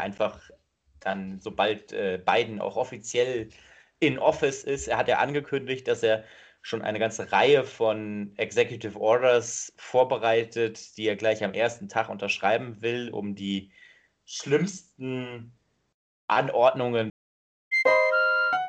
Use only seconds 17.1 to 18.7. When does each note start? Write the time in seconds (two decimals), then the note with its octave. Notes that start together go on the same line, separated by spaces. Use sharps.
17.72 C7
17.85 C5 D#5 B5 C7
18.12 F6
18.53 F#5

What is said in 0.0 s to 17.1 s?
einfach dann, sobald äh, Biden auch offiziell in Office ist, er hat ja angekündigt, dass er schon eine ganze Reihe von Executive Orders vorbereitet, die er gleich am ersten Tag unterschreiben will, um die schlimmsten Anordnungen